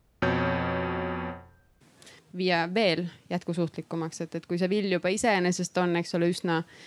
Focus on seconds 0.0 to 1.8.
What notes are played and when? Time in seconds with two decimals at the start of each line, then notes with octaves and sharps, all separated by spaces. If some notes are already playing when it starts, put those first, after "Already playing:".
0.22 F2 B2 C#5 G6